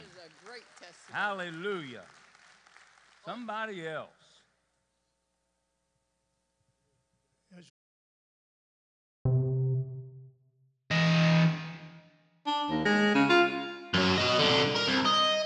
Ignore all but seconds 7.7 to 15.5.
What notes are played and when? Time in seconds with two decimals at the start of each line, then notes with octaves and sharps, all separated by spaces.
9.25 C3
10.91 E3 D#5
12.46 D4
12.69 D#2
12.85 G#3
13.15 C#3
13.29 F4
13.94 F#2 F#3
14.18 F#4 D#5
14.39 C2 D3
14.76 A#4
14.89 C2
15.06 D#5